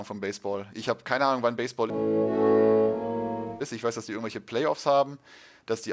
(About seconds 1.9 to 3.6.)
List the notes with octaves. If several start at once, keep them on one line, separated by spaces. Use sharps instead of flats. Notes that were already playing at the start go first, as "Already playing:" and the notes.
Already playing: A2 E3 A3 C#4
A2 E3 A3 C#4 F#4
A2 F#3 A#3